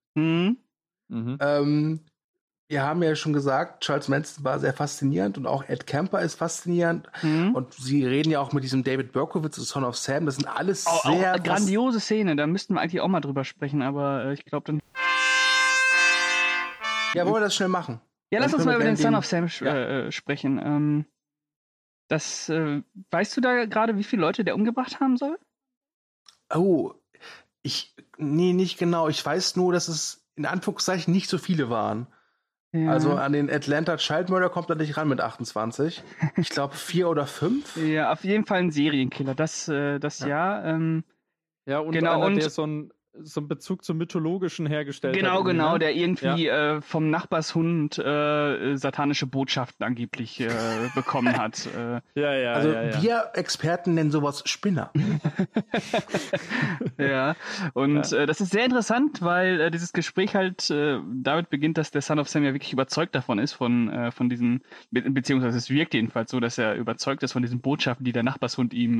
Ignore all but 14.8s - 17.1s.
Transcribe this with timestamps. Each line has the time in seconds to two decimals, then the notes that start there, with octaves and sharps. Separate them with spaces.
14.97 G3 D4 F4 C5
15.90 B3 D4 F4
16.82 A3 D5